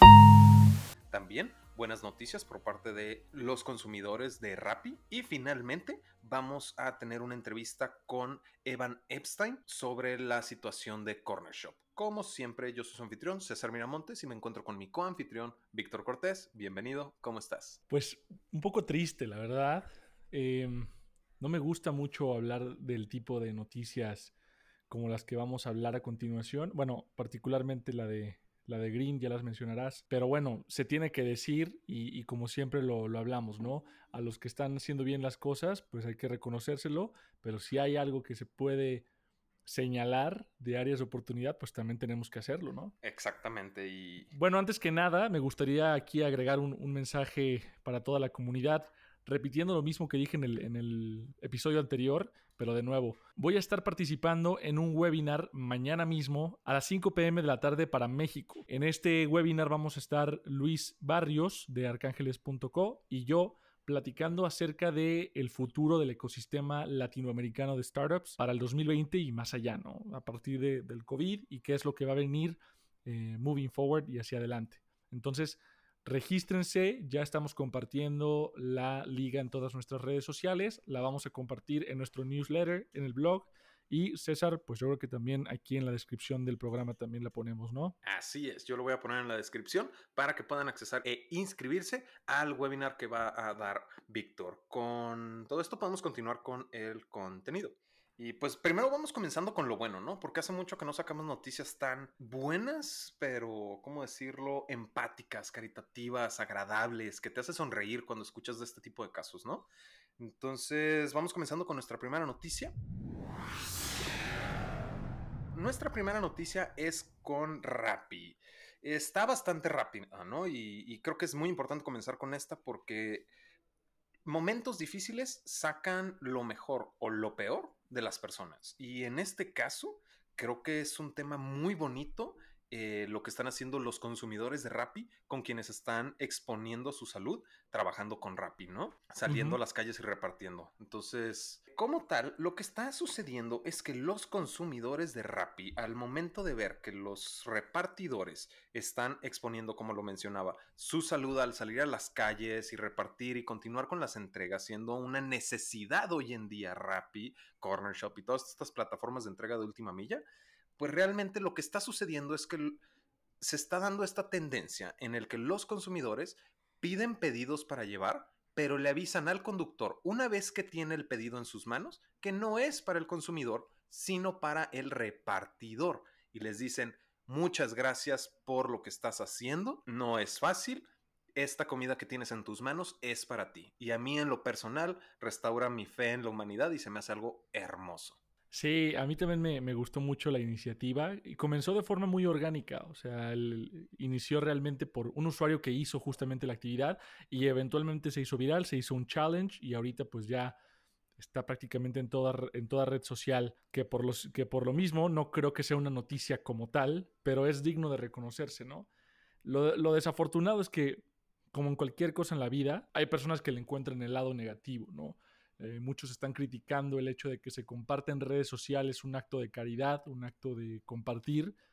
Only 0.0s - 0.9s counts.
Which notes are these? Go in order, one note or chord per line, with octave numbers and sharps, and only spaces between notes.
G#2 D3 A#5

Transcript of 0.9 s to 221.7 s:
También buenas noticias por parte de los consumidores de Rappi. Y finalmente vamos a tener una entrevista con Evan Epstein sobre la situación de Corner Shop. Como siempre, yo soy su anfitrión, César Miramontes, y me encuentro con mi coanfitrión, Víctor Cortés. Bienvenido, ¿cómo estás? Pues un poco triste, la verdad. Eh no me gusta mucho hablar del tipo de noticias como las que vamos a hablar a continuación. Bueno, particularmente la de la de Green, ya las mencionarás. Pero bueno, se tiene que decir y, como siempre lo, hablamos, ¿no? A los que están haciendo bien las cosas, pues hay que reconocérselo, pero si hay algo que se puede señalar de áreas de oportunidad, pues también tenemos que hacerlo, ¿no? Exactamente. Y... Bueno, antes que nada, me gustaría aquí agregar un, un mensaje para toda la comunidad repitiendo lo mismo que dije en el, episodio anterior, pero de nuevo, voy a estar participando en un webinar mañana mismo a las 5 pm de la tarde para México. En este webinar vamos a estar Luis Barrios de arcángeles.co y yo platicando acerca del el futuro del ecosistema latinoamericano de startups para el 2020 y más allá, ¿no? A partir de, del COVID y qué es lo que va a venir eh, moving forward y hacia adelante. Entonces, Regístrense, ya estamos compartiendo la liga en todas nuestras redes sociales, la vamos a compartir en nuestro newsletter, en el blog. Y César, pues yo creo que también aquí en la descripción del programa también la ponemos, ¿no? Así es, yo lo voy a poner en la descripción para que puedan accesar e inscribirse al webinar que va a dar Víctor. Con todo esto podemos continuar con el contenido. Y pues primero vamos comenzando con lo bueno, ¿no? Porque hace mucho que no sacamos noticias tan buenas, pero, ¿cómo decirlo? Empáticas, caritativas, agradables, que te hace sonreír cuando escuchas de este tipo de casos, ¿no? Entonces, vamos comenzando con nuestra primera noticia. Nuestra primera noticia es con Rappi. Está bastante rápida, ¿no? Y, y creo que es muy importante comenzar con esta porque momentos difíciles sacan lo mejor o lo peor de las personas. Y en este caso, creo que es un tema muy bonito eh, lo que están haciendo los consumidores de Rappi con quienes están exponiendo su salud trabajando con Rappi, ¿no? Saliendo a las calles y repartiendo. Entonces, como tal, lo que está sucediendo es que los consumidores de Rappi, al momento de ver que los repartidores están exponiendo, como lo mencionaba, su salud al salir a las calles y repartir y continuar con las entregas, siendo una necesidad hoy en día Rappi, Corner Shop y todas estas plataformas de entrega de última milla, pues realmente lo que está sucediendo es que se está dando esta tendencia en el que los consumidores piden pedidos para llevar, pero le avisan al conductor una vez que tiene el pedido en sus manos que no es para el consumidor, sino para el repartidor. Y les dicen, muchas gracias por lo que estás haciendo, no es fácil, esta comida que tienes en tus manos es para ti. Y a mí en lo personal restaura mi fe en la humanidad y se me hace algo hermoso. Sí, a mí también me, gustó mucho la iniciativa y comenzó de forma muy orgánica, o sea, inició realmente por un usuario que hizo justamente la actividad y eventualmente se hizo viral, se hizo un challenge y ahorita pues ya está prácticamente en toda, en toda red social, que por, los, que por lo mismo no creo que sea una noticia como tal, pero es digno de reconocerse, ¿no? Lo, lo desafortunado es que, como en cualquier cosa en la vida, hay personas que le encuentran el lado negativo, ¿no? Eh, muchos están criticando el hecho de que se comparte en redes sociales un acto de caridad, un acto de compartir,